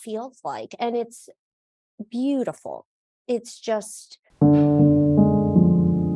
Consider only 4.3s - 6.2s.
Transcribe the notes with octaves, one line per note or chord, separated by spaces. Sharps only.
D3
D3
G#3
F3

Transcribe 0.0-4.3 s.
feels like. And it's beautiful. It's just